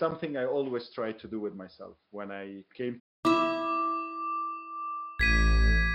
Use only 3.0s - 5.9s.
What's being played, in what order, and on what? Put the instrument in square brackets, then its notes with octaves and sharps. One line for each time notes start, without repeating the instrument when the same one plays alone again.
[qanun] E4 E5 [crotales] D6
[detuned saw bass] A1 [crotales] G#6 B6 D#7